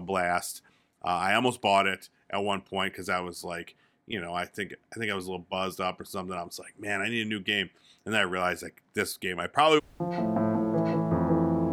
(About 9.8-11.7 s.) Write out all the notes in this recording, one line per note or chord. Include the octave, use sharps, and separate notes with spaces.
F3
A2
A2
A2
E3
E3
F2
E3